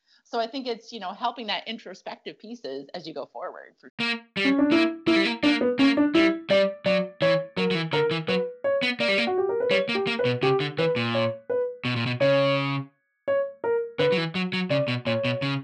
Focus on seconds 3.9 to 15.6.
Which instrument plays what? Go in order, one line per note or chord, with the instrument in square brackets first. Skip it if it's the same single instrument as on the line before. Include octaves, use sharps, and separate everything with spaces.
[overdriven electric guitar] A#3
G3
[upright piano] C#4
D4
[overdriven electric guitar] A#3 [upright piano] E4
[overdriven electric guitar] A#3 [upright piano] E4
[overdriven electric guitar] G3
A#3
[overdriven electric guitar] A#3 [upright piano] D4
[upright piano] B3
[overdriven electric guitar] A#3 [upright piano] C#4
[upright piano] D4
[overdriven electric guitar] G3 [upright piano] E4
[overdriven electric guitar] G3 [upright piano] D5
[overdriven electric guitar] F#3 [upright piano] D5
[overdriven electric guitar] E3 [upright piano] C#5
[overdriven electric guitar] F#3 [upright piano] A#4
[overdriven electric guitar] F#3
E3
[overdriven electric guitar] D3 [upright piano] A#4
[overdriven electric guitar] E3
[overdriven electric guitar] F#3 [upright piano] B4
[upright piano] C#5
[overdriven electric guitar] B3
[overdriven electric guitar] A#3 [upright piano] D5
[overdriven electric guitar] G3
A#3
[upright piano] F#4
G4
A#4
B4
[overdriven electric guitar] G3 [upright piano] C#5
[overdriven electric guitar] A#3
[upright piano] G4
[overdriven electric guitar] A#3
[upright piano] B4
[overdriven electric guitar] B2
[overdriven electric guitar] C#3 [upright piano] G4
[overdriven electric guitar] D3
[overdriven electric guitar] E3 [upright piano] B4
[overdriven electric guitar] A#2
[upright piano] C#5
B4
[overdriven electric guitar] B2
A#2
B2
[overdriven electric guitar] C#3 [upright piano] C#5
[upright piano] C#5
A#4
[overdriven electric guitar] D3 [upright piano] B4
[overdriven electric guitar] F#3
E3
F#3
F#3
[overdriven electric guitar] C#3 [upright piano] D5
[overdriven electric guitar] B2
[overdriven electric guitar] A#2 [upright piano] C#5
[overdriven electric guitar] B2
C#3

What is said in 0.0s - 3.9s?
So I think it's you know helping that introspective pieces as you go forward for